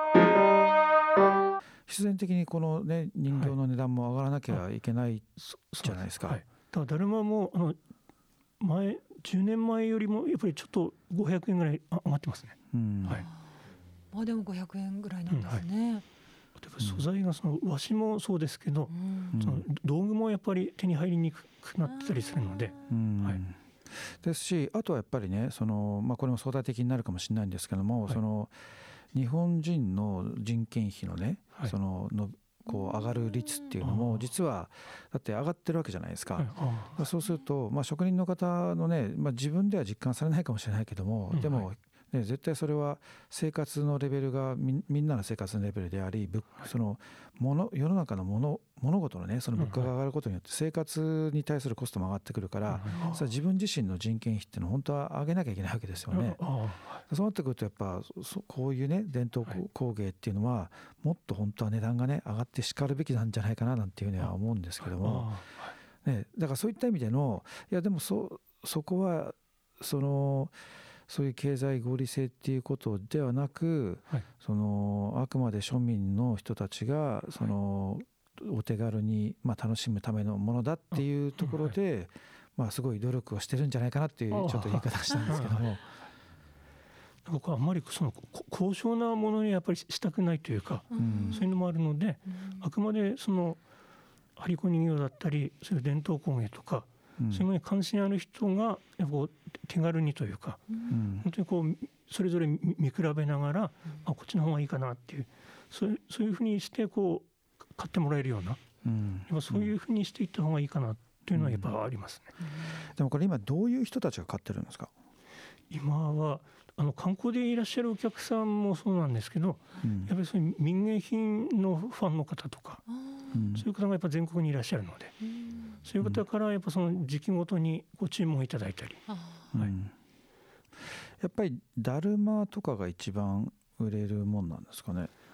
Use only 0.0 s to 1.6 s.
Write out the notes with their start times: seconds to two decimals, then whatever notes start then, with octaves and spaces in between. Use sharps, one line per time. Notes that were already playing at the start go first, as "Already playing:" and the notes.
Already playing: D#4
0.14 F3 G#3
0.35 G3
1.17 G3 G4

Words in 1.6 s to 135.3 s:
必然的にこのね人形の値段も上がらなきゃい。けないそじゃないですか。はい、だからだるまもあの 前10年前よりもやっぱりちょっと500円ぐらいあ上がってますね。うん。はい。まあでも500円ぐらいなんですね。例えば素材がその和紙もそうですけど、うん。その道具もやっぱり手に入りにくくなってたりするので、うん。はいですしあとはやっぱりねその、まあ、これも相対的になるかもしれないんですけども、はい。その日本人の人件費のね、はい。そののこう上がる率っていうのも実はだって上がってるわけじゃないですか。そうすると、まあ、職人の方のね、まあ、自分では実感されないかもしれないけどもでもね、絶対それは生活のレベルがみみんなの生活のレベルであり、はい、そのもの世の中のもの物事のねその物価が上がることによって生活に対するコストも上がってくるから、それは自分自身の人件費っていうのは本当は上げなきゃいけないわけですよね。そうなってくるとやっぱこういうね伝統工芸っていうのはもっと本当は値段がね上がってしかるべきなんじゃないかななんていうふうには思うんですけども、ね、だからそういった意味でのいやでもそそこはその。そういう経済合理性っていうことではなく、はい、そのあくまで庶民の人たちがその、お手軽に、まあ、楽しむためのものだっていうところで、はい、まあ、すごい努力をしてるんじゃないかなっていうちょっと言い方したんですけども。僕はあんまりその高尚なものにやっぱりしたくないというか、うん、そういうのもあるので、うん、あくまでその張り子人形だったりそういう伝統工芸とか、うん、そういうのに関心ある人がやっぱ手軽にというか、うん、本当にこうそれぞれ見比べながら、うん、あこっちの方がいいかなっていうそうそういうふうにしてこう買ってもらえるような、うん、やっぱそういうふうにしていった方がいいかなっていうのはやっぱありますね。でもこれ今どういう人たちが買ってるんですか？今はあの観光でいらっしゃるお客さんもそうなんですけど、うん、やっぱりそういう民芸品のファンの方とか、うん、そういう方がやっぱ全国にいらっしゃるので、うん、そういう方からやっぱその時期ごとにご注文いただいたり、はい、やっぱりだるまとかが一番売れるもんなんですかね？